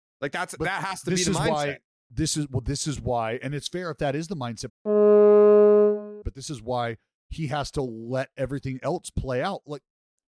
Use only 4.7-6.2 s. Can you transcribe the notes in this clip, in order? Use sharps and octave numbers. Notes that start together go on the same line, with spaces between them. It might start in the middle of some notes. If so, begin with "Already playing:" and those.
G#3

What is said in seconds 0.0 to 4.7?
Like that's that has to be the mindset. why this is well this is why and it's fair if that is the mindset